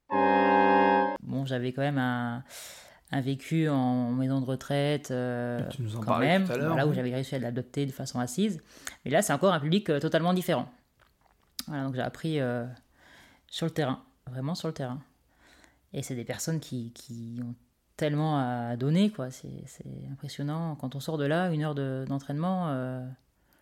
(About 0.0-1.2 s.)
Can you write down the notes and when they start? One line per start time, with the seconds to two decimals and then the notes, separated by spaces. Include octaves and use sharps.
0.12 G2 C#4 C5 G#5 A#5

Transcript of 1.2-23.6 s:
Bon, j'avais quand même un, un, vécu en maison de retraite, euh, tu nous en quand même, voilà, oui. où j'avais réussi à l'adopter de façon assise. Mais là, c'est encore un public euh, totalement différent. Voilà, donc j'ai appris euh, sur le terrain, vraiment sur le terrain. Et c'est des personnes qui, qui, ont tellement à donner, quoi. C'est impressionnant. Quand on sort de là, une heure d'entraînement, de,